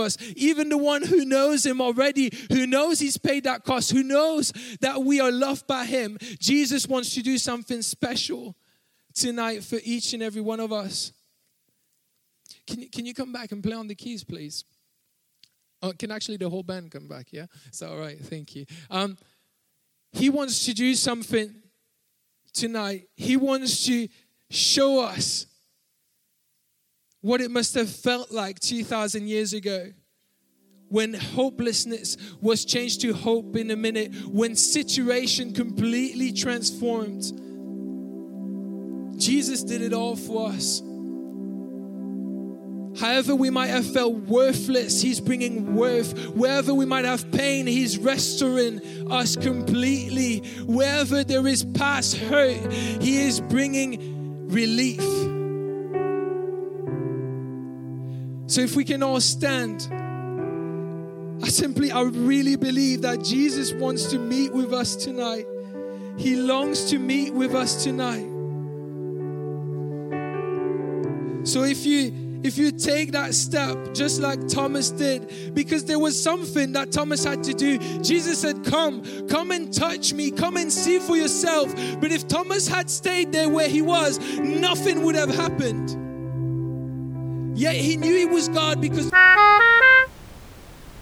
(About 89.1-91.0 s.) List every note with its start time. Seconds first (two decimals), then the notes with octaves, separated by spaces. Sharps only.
89.14 F#4
89.36 G#4
89.59 A#4
89.81 C5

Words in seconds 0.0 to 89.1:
us. Even the one who knows him already, who knows he's paid that cost, who knows that we are loved by him. Jesus wants to do something special tonight for each and every one of us. Can you, can you come back and play on the keys, please? Oh, can actually the whole band come back? Yeah? That all right? Thank you. Um, he wants to do something tonight. He wants to show us what it must have felt like 2,000 years ago when hopelessness was changed to hope in a minute, when situation completely transformed. Jesus did it all for us. However, we might have felt worthless, He's bringing worth. Wherever we might have pain, He's restoring us completely. Wherever there is past hurt, He is bringing relief. So, if we can all stand, I simply, I really believe that Jesus wants to meet with us tonight. He longs to meet with us tonight. So, if you if you take that step just like Thomas did, because there was something that Thomas had to do. Jesus said, Come, come and touch me, come and see for yourself. But if Thomas had stayed there where he was, nothing would have happened. Yet he knew he was God because